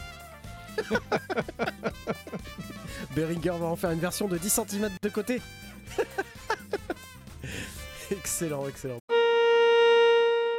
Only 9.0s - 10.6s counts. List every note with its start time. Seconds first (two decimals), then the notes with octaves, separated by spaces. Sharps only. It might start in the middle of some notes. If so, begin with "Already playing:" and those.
9.11 A#4